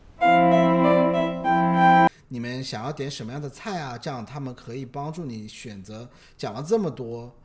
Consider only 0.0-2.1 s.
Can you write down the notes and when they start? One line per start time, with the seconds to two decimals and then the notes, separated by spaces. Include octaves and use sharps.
0.21 F3 C4 E4 F5
0.51 E5
0.83 D5
1.14 E5
1.44 F3 C4 E4 G5
1.75 G5